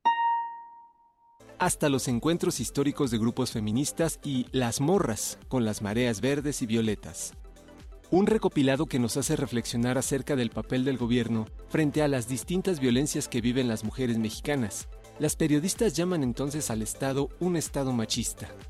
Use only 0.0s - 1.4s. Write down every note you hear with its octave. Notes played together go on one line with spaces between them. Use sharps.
A#5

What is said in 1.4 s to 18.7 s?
hasta los encuentros históricos de grupos feministas y las morras con las mareas verdes y violetas. Un recopilado que nos hace reflexionar acerca del papel del gobierno frente a las distintas violencias que viven las mujeres mexicanas. Las periodistas llaman entonces al Estado un Estado machista.